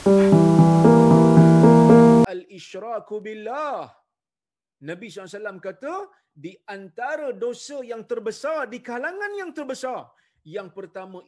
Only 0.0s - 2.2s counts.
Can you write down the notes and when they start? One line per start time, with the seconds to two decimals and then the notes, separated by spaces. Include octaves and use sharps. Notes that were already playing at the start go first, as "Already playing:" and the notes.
0.06 G3
0.32 E3
0.58 E3
0.84 A#3
1.11 E3
1.37 E3
1.63 A#3
1.90 A#3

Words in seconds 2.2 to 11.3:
al-isyraku billah." Nabi SAW kata, di antara dosa yang terbesar, di kalangan yang terbesar, yang pertama